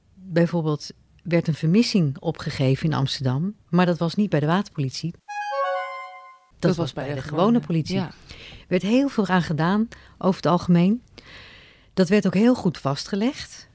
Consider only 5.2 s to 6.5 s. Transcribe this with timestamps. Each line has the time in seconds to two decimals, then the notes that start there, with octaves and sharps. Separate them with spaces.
5.29 G#5
5.41 G6
5.52 C#5
5.63 F#5
5.75 C6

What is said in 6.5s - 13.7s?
Dat, was, bij, de, gewone politie. Ja. Er werd heel veel aan gedaan over het algemeen. Dat werd ook heel goed vastgelegd.